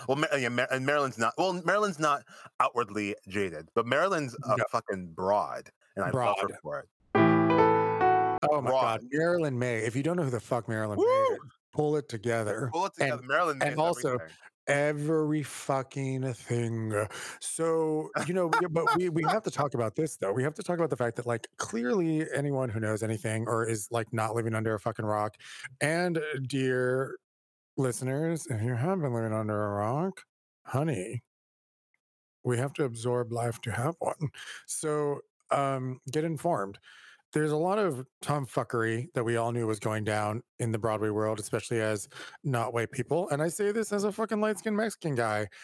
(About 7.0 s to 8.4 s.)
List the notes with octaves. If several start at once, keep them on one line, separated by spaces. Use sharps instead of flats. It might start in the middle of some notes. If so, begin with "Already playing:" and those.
A2 E3 G4
B4
A4
F#4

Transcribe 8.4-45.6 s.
Oh my god, Marilyn Maye. If you don't know who the fuck Marilyn Maye is, pull it together. Pull it together, And- Marilyn. May and is also- everything. every fucking thing. So, you know, but we, we have to talk about this though. We have to talk about the fact that like clearly anyone who knows anything or is like not living under a fucking rock and dear listeners, if you have been living under a rock, honey, we have to absorb life to have one. So, um get informed. There's a lot of tomfuckery that we all knew was going down in the Broadway world, especially as not white people. And I say this as a fucking light skinned Mexican guy